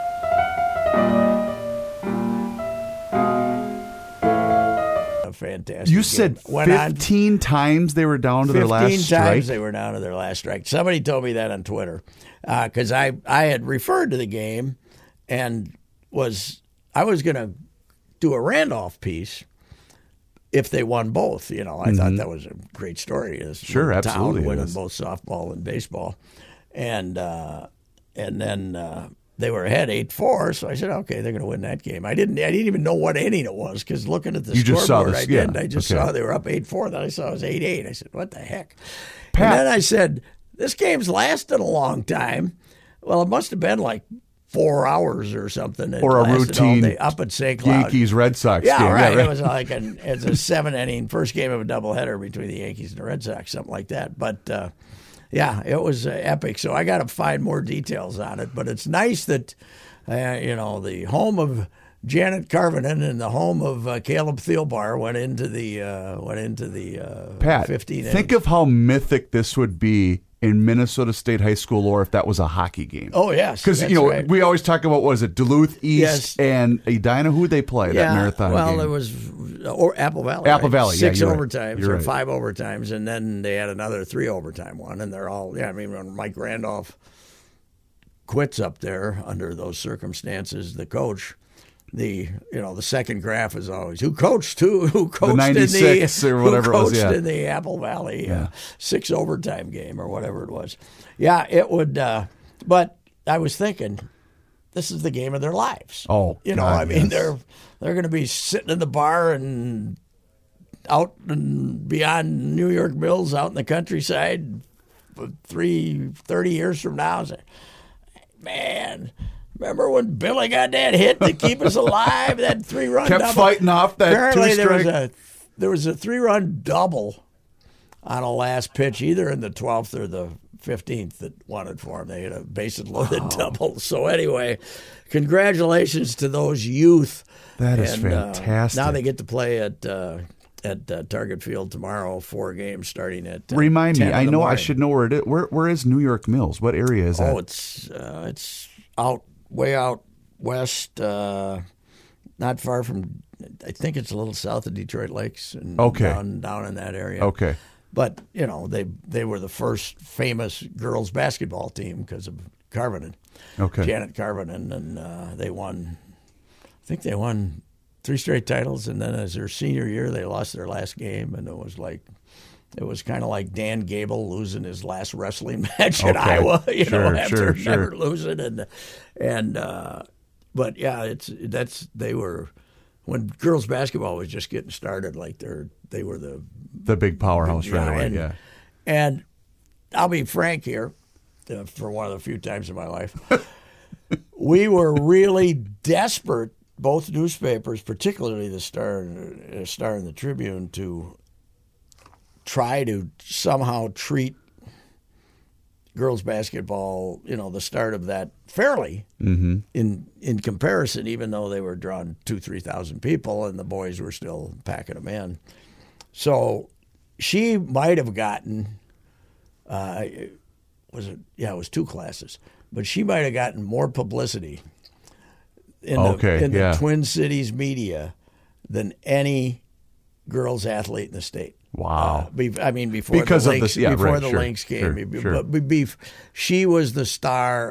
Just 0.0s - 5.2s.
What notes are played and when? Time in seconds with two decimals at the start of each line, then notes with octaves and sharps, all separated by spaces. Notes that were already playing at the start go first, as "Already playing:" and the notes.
Already playing: F5
0.23 E5
0.32 F5
0.38 F#5
0.58 F5
0.76 E5
0.86 D#5
0.94 A#2 G3 D5
1.09 D#5
1.48 D5
2.03 A#2 G3
2.59 E5
3.12 B2 G#3 F5
4.22 A2 E3 A3 F5
4.50 F5
4.77 D#5
4.96 D5